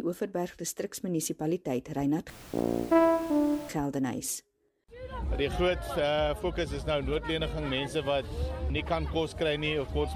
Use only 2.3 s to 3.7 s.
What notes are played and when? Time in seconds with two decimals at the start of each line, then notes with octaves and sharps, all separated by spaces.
2.53 A#1
2.92 E4
3.30 D4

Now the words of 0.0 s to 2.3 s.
Oeverberg distriksmunisipaliteit, Reinhard